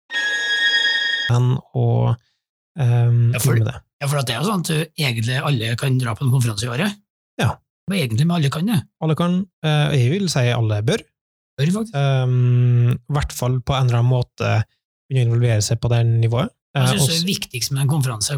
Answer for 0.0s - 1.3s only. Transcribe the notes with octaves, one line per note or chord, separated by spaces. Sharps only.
G#6 A#6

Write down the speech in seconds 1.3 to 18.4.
hen, og um, Ja, for- med det. Ja, for det er jo sånn at egentlig alle kan dra på en konferanse i året. Ja. Men egentlig med alle kan det. Alle kan, eh, jeg vil si alle bør, Bør faktisk. um, i hvert fall på en eller annen måte begynne å involvere seg på det nivået. Jeg synes syns du er viktigst med en konferanse?